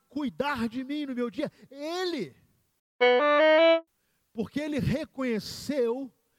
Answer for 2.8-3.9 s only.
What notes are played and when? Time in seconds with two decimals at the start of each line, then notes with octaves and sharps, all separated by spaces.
3.01 B3
3.20 D4
3.39 D#4
3.58 E4